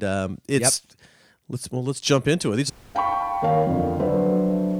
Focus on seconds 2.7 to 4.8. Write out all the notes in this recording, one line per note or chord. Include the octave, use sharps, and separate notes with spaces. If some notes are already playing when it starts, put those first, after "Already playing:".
F5 G5 A5 B5 C#6
D#2 A#4 C#5 F5
F2 D3
F#3 D4 B4 C5 E5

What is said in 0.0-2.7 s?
um, it's. Let's well, let's jump into it. This